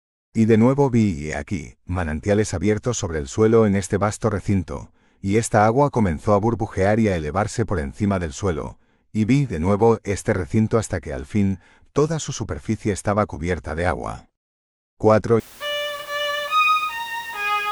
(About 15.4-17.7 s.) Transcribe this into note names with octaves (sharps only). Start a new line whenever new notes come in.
D5
D5
D#6
A#5
G#4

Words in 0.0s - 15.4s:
Y de nuevo vi, y aquí, manantiales abiertos sobre el suelo en este vasto recinto, y esta agua comenzó a burbujear y a elevarse por encima del suelo, y vi de nuevo este recinto hasta que al fin toda su superficie estaba cubierta de agua. 4.